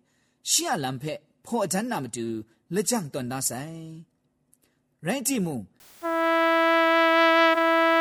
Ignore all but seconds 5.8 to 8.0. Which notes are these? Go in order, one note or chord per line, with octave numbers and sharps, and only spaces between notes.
E4
E4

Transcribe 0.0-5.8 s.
ชียลำเพพ่อจันนามดูละจังตอนดาไซไรจิมุ